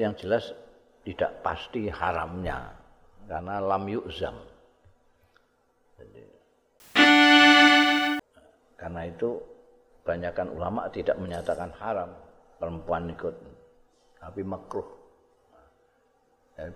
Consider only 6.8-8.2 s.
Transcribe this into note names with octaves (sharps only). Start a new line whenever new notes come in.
D4 F#5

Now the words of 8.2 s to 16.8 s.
karena itu banyakkan ulama tidak menyatakan haram perempuan ikut, tapi makruh. Dan